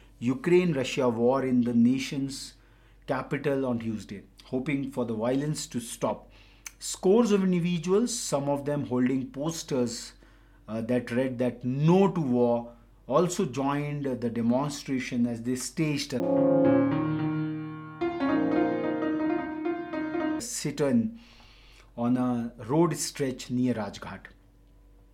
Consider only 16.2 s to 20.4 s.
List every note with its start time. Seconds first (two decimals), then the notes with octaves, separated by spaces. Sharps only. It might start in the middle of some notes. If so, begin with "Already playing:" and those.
Already playing: G#2 F3 C#4
16.36 D#3
16.64 A#2
16.91 D#3
17.19 D#3
18.01 F4
18.20 C#4
18.28 A#2 F3 A#3 D#4
18.51 D#4
18.56 F4
18.84 D#4
19.02 D#4
19.20 D#4
19.29 F4
19.38 D#4
19.65 F4
19.93 D#4
20.14 F4
20.20 D#4